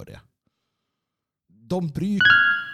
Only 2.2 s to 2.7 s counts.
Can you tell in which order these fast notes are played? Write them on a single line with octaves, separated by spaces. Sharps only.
F#6 G#6 F6